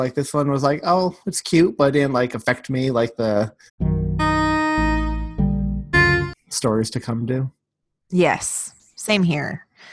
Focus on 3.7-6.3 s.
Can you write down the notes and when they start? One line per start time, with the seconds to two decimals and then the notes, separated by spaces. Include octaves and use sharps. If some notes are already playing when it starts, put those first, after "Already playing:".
3.80 A#1 F#2 D#3
4.20 D#4
4.77 A1
5.38 A#1 D3 G3
5.93 C#2 F#2 D3 F4